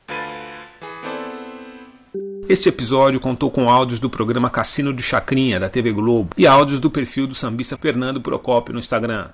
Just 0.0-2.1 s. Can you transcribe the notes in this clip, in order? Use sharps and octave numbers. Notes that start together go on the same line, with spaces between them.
D2 D3 F4 B4 A6 D#7
E3 G#4
B3 C4 E4 A4 C5 D5